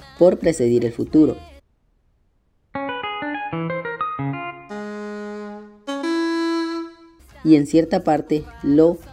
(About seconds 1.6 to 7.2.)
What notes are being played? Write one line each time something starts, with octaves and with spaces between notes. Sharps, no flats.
C#4
B4
G#4
D4
G#5
E3
C5
A#4
D#6
C#3
F4
G#3
C#4
E4